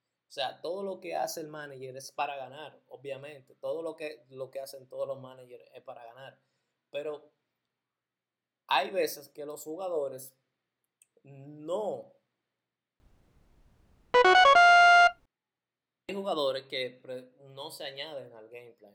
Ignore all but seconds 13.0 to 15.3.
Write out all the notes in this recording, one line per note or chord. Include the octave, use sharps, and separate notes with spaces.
B4
F#4
F#5
C#5
F5